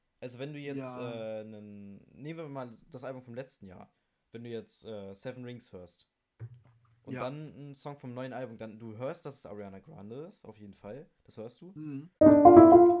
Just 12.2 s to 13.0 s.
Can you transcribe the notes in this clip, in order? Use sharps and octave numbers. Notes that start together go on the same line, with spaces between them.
D#4
D4
F4
E4
F4